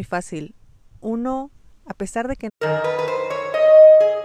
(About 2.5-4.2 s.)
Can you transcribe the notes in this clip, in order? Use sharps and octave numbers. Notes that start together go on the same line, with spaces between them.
F#2 D#3 A#4
B4
B4
C5
C#5
D#5
G#4